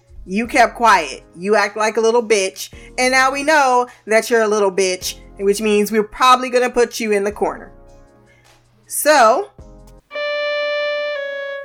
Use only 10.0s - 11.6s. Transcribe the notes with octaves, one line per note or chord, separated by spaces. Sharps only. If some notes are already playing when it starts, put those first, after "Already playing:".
D5
C#5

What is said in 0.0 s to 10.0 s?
You kept quiet. You act like a little bitch. And now we know that you're a little bitch, which means we're probably going to put you in the corner. So,